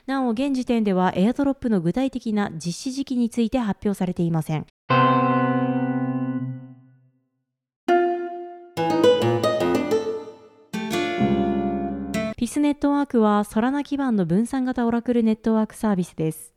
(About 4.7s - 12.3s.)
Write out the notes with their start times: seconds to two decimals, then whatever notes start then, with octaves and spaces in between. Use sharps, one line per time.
4.90 C3 B3 C5
7.88 F4
8.77 E3
8.90 D#4
9.04 B4
9.22 A#2
9.43 D#5
9.60 F2
9.75 D4
9.91 A4
10.73 A3 G4
10.91 D4 F4 C#5
11.18 C#2 G3
12.14 A3